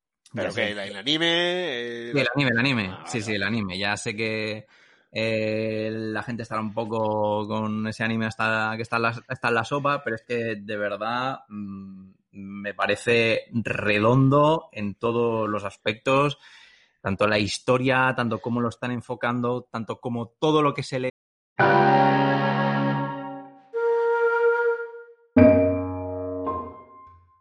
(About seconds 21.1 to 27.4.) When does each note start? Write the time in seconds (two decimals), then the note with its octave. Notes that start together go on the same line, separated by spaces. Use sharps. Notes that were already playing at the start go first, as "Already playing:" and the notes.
21.59 C#2 G3 B3 C#4 F4 G5 A#5 F#6
23.74 A#4
25.36 F#2 D#5 D7
26.46 C6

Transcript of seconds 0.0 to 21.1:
Pero que el, el anime... Sí, el anime, el anime. Ah, sí, vale, sí, el anime. Ya sé que eh, la gente estará un poco con ese anime hasta que está en, la, está en la sopa, pero es que de verdad mm, me parece redondo en todos los aspectos, tanto la historia, tanto cómo lo están enfocando, tanto como todo lo que se lee